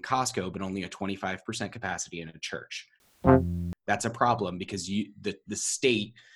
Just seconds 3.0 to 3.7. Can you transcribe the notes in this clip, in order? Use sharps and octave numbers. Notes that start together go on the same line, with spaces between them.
F2 C3 F3